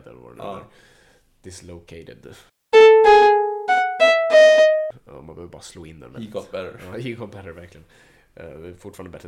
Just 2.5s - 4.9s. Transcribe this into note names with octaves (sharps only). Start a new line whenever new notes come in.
A4
G#4
F#5
E5
D#5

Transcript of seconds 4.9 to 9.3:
Man behöver bara slå in den. He got better. Ja, he got better verkligen. Uh, fortfarande bättre